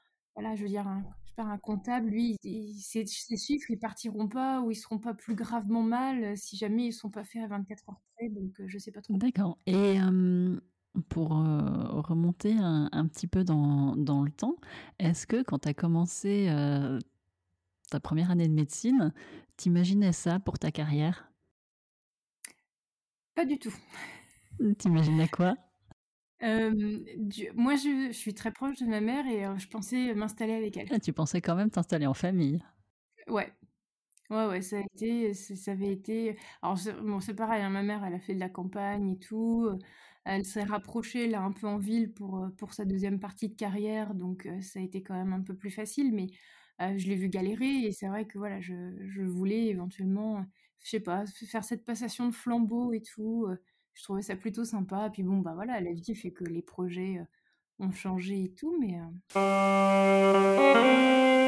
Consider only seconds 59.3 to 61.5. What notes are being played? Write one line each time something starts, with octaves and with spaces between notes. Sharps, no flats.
G3
G3
C#4
A#3
C4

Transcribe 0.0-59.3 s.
Voilà, je veux dire, un, je sais pas, un comptable, lui, ses, chiffres, ils partiront pas ou ils seront pas plus gravement mal euh, si jamais ils sont pas faits à 24 heures près, donc euh, je sais pas trop. D'accord. Et pour remonter un, petit peu dans le temps, est-ce que quand tu as commencé ta première année de médecine, t'imaginais ça pour ta carrière? Pas du tout. T'imaginais quoi? Euh, Moi, je, suis très proche de ma mère et euh, je pensais m'installer avec elle. Ah, tu pensais quand même t'installer en famille? Ouais. Ouais, ouais, ça a été, ça avait été. Alors, bon, c'est pareil, hein, ma mère, elle a fait de la campagne et tout. Elle s'est rapprochée là un peu en ville pour, euh, pour sa deuxième partie de carrière, donc ça a été quand même un peu plus facile. Mais je l'ai vu galérer et c'est vrai que voilà, je, je, voulais éventuellement, je sais pas, faire cette passation de flambeau et tout. Euh, je trouvais ça plutôt sympa. Puis bon, bah voilà, la vie fait que les projets euh, ont changé et tout, mais,